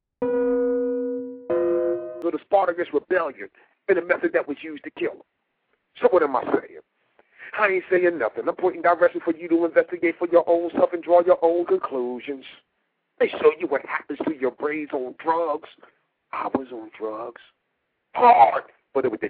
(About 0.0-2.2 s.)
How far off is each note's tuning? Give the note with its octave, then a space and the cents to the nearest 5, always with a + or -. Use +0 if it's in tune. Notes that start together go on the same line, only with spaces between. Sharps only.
C4 +0 B4 -25
F4 +0 B4 +45 D#5 +0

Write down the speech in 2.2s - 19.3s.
of the Spartacus rebellion and the method that was used to kill them. So what am I saying? I ain't saying nothing. I'm pointing directly for you to investigate for your own self and draw your own conclusions. They show you what happens to your brains on drugs. I was on drugs. Hard. But it was the